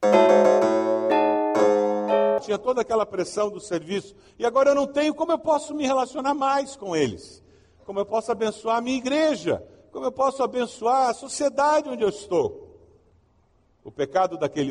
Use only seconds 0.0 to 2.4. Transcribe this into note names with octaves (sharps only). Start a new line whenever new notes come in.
G#2
A2 F#4 C#5 E5 A5
G#2
G#2
A2
D#4 G#4 D#5 F#5 A5
A2
G#2
G#4 C#5 E5 A5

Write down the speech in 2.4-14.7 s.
tinha toda aquela pressão do serviço, e agora eu não tenho, como eu posso me relacionar mais com eles? Como eu posso abençoar a minha igreja? Como eu posso abençoar a sociedade onde eu estou? O pecado daquele